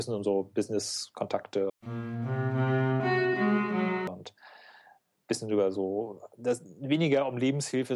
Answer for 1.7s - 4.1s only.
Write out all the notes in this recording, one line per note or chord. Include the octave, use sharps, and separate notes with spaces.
A#2
C3
C3
F#4
G#3
F#3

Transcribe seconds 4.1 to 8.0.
und ein bisschen über so, das, weniger um Lebenshilfe,